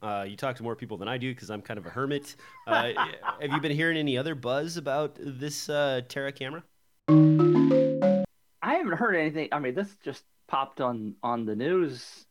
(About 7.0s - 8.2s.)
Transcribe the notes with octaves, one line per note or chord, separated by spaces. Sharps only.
D#3 D#4
F4
A#3 C#4
C5
G3 C#5